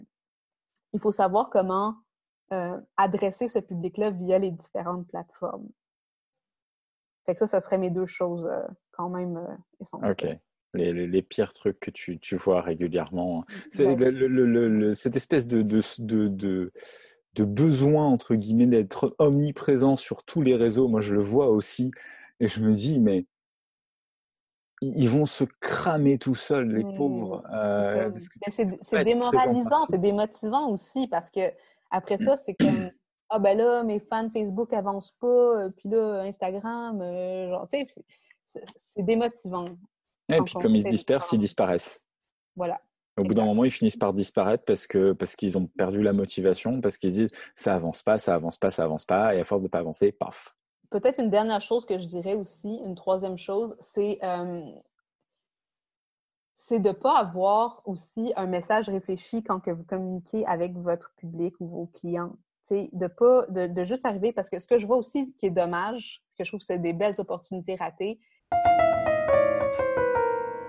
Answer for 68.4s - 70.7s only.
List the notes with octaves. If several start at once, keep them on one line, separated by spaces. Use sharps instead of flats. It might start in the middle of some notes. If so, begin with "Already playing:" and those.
F5
F5
E5
E5
D#5
C#5
D5
C#5
C5
B4
A#4